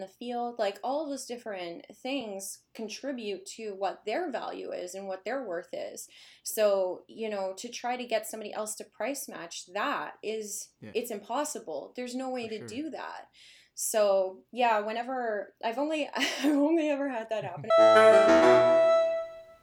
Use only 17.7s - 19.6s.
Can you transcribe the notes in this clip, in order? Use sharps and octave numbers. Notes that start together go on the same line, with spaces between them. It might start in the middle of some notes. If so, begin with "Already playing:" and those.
Already playing: E5
A2
A3
G3 E5
E2
B2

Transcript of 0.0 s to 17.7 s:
the field. Like all those different things contribute to what their value is and what their worth is. So, you know, to try to get somebody else to price match that is, yeah. it's impossible. There's no way For to sure. do that. So yeah, whenever I've only I've only ever had that happen